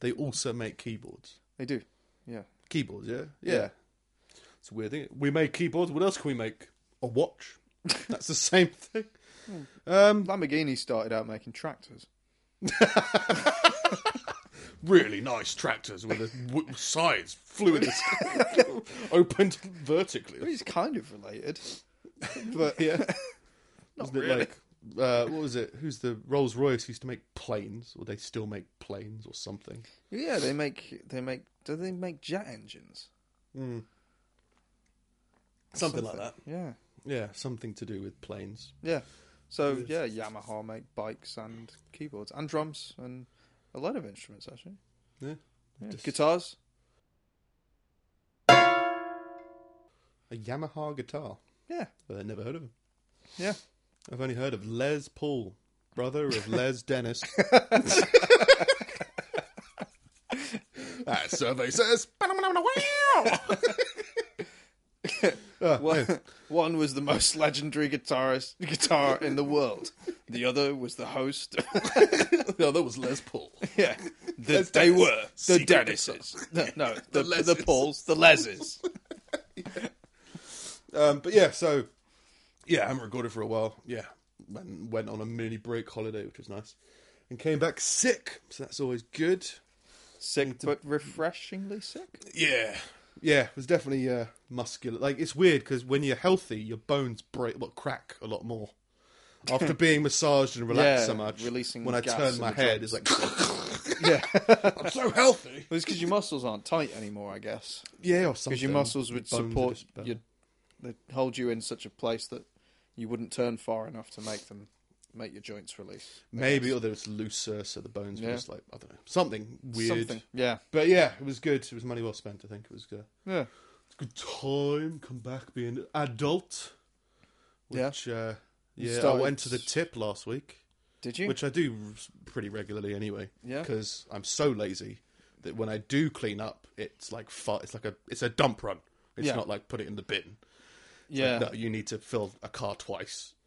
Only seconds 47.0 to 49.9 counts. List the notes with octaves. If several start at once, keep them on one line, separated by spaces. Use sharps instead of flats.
E4 F4 C#5 F5